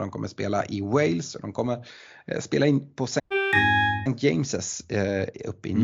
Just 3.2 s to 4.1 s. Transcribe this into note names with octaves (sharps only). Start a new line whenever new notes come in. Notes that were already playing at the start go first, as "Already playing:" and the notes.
G4
F2 G#2 G#5 A#6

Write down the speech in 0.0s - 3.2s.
De kommer spela i Wales och de kommer eh, spela in på St.